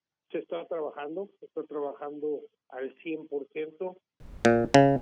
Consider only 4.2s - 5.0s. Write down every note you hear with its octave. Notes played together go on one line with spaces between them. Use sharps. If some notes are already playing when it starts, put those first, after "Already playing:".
A#2
C#3